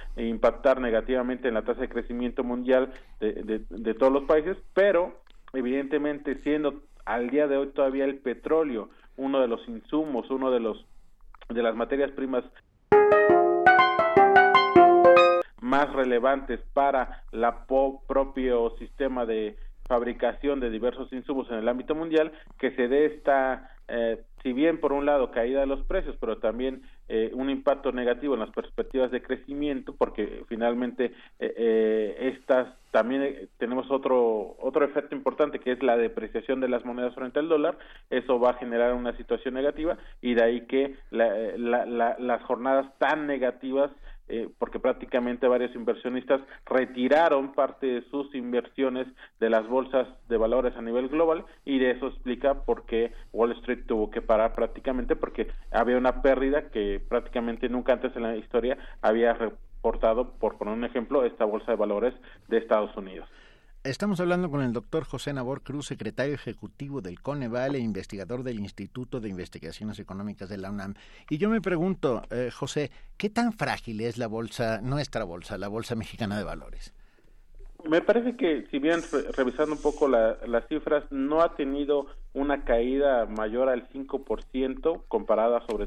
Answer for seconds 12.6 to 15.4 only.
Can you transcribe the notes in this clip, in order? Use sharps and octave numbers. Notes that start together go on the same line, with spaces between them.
G#4
D#5
F4
F#5
C6
E5
G4
F#5
C6
F4
C5
D#6